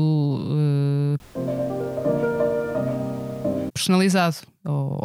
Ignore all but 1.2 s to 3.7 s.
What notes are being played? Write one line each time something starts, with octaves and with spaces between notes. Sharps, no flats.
C3 F3 A#3 C5
D5
D5
G4
A#4
D#5
D3 F3 A#3 D5
A#4
D5
C3 G3 A#3 D#5
D#5
G2 D#3 G3 C4 D5